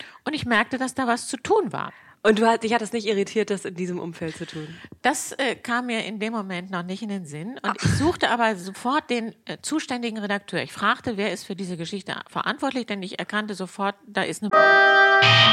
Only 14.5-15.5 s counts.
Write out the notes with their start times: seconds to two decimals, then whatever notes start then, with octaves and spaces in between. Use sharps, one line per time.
14.53 G4 D#5 E5
15.23 A#2 D#5